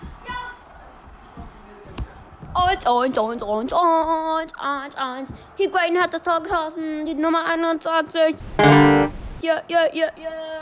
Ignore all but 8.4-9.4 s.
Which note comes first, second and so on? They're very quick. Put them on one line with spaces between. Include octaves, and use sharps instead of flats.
G#3 D3 A#3 G3